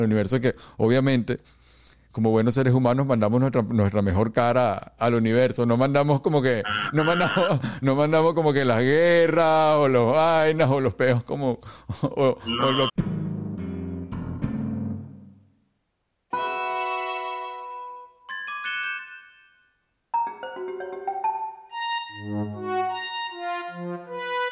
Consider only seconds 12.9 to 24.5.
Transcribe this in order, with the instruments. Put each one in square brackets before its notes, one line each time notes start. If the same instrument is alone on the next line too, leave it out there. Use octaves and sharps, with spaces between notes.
[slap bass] G#2 D#3 F#3 G3
F2 G3
E1 F2
G2 C#3 A3 C4
[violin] F#4 E5 [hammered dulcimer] B4
[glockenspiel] C6 G#6 A6
D6 D#7
F#6 A6 C#7 E7 G7
G6 E7
[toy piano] A#5
G#4
C5
F#4
G4
C#5
G4
G5
A5
[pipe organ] A#5
G#2
F#4
A#5
F4
F3
B4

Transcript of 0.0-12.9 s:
universo, es que obviamente como buenos seres humanos mandamos nuestra, nuestra mejor cara al universo, no mandamos como que, no mandamos, no mandamos como que las guerras o los vainas o los peos como, o, No, o los